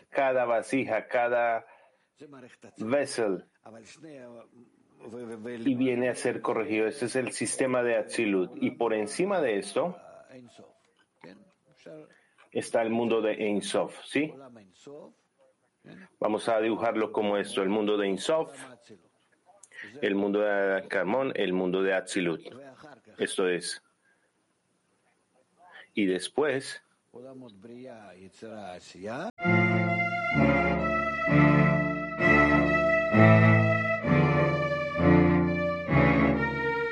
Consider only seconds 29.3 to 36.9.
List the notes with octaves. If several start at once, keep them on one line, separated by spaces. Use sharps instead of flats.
A2 F3 F5
F5
D2 C#3 F3
E5
D2 D3 F3
D2 D3 F3 E5
E5
A2 E3 E5
E2 D3 F3 D5
F2 D3 F3
D5
D2 C#3 E3 C#5
A#4